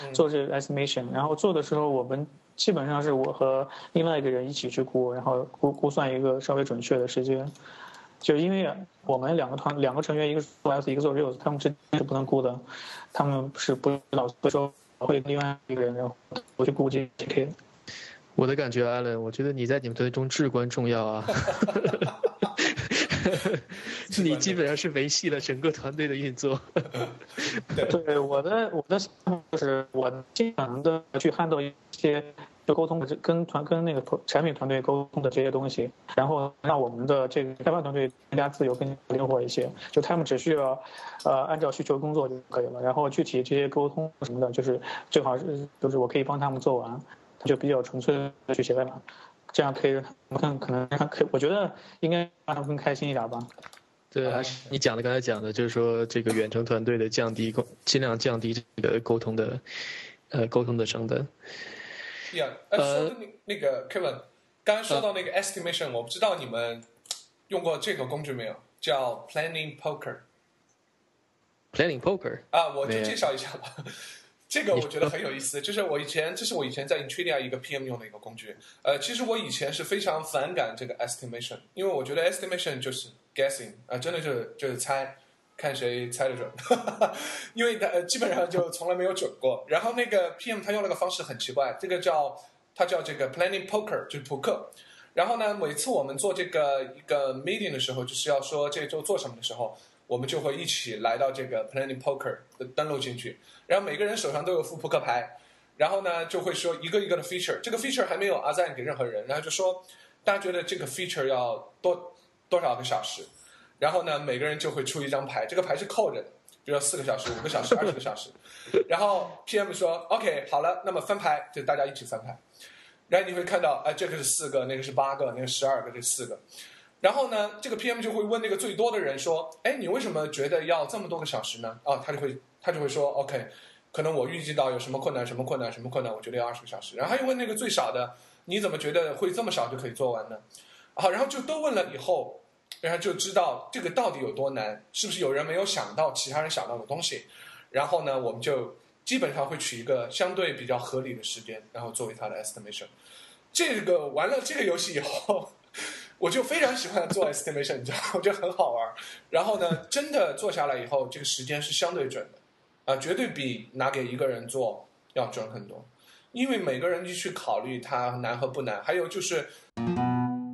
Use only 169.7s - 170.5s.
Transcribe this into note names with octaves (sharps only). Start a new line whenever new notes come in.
A#2
F3
B2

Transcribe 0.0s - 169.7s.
做这个 estimation。然后做的时候，我们基本上是我和另外一个人一起去估，然后估估算一个稍微准确的时间。就因为 我们两个团两个成员，一个做 S，一个做 Rails，他们之间是不能估的，他们是不老会说会另外一个人，然后我去估这些。我的感觉，Allen，我觉得你在你们团队中至关重要啊。你基本上是维系了整个团队的运作。对，我的我的 就是我尽可能的去 handle 一些 就沟通的跟团跟那个产品团队沟通的这些东西，然后让我们的这个开发团队更加自由、更灵活一些。就他们只需要呃按照需求工作就可以了，然后具体这些沟通什么的，就是最好是就是我可以帮他们做完，就比较纯粹的去写代码。这样可以让他们更可能让可，我觉得应该让他们更开心一点吧。对，还是你讲的刚才讲的，就是说这个远程团队的降低沟，尽量降低这个沟通的，呃，沟通的成本。呀，呃，说的那那个 Kevin，刚刚说到那个 estimation，我不知道你们 用过这个工具没有，叫 Planning Poker。Planning Poker。啊，我就介绍一下吧。这个我觉得很有意思，就是我以前，这是我以前在 Intridia 一个 PM 用的一个工具。呃，其实我以前是非常反感这个 estimation，因为我觉得 estimation 就是 guessing 啊，真的就是就是猜，看谁猜得准，因为它基本上就从来没有准过。然后那个 PM 他用那个方式很奇怪，这个叫 他叫这个 planning poker，就是扑克。然后呢，每次我们做这个一个 meeting 的时候，就是要说这周做什么的时候。我们就会一起来到这个 Planning Poker 的登录进去，然后每个人手上都有副扑克牌，然后呢就会说一个一个的 feature，这个 feature 还没有 assign 给任何人，然后就说 大家觉得这个 feature 要多 多少个小时，然后呢每个人就会出一张牌，这个牌是扣着的，比如说四个小时、五个小时、二十个小时，然后 PM 说 OK 好了，那么翻牌就大家一起翻牌，然后你会看到哎这个是四个，那个是八个，那个十二个，这四个。然后呢，这个 PM 就会问那个最多的人说：“哎，你为什么觉得要这么多个小时呢？”啊，他就会他就会说：“OK，可能我预计到有什么困难，什么困难，什么困难，我觉得要二十个小时。”然后又问那个最少的：“你怎么觉得会这么少就可以做完呢？”好，然后就都问了以后，然后就知道这个到底有多难，是不是有人没有想到其他人想到的东西？然后呢，我们就基本上会取一个相对比较合理的时间，然后作为他的 estimation。这个玩了这个游戏以后。我就非常喜欢做 estimation，你知道， 我觉得很好玩。然后呢，真的做下来以后，这个时间是相对准的，啊，绝对比拿给一个人做要准很多。因为每个人就去考虑它难和不难，还有就是，